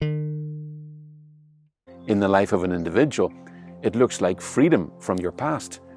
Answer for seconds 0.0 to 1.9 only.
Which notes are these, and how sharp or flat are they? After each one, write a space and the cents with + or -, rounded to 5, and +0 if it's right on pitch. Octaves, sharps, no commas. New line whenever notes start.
D#3 -45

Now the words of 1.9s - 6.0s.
in the life of an individual. It looks like freedom from your past,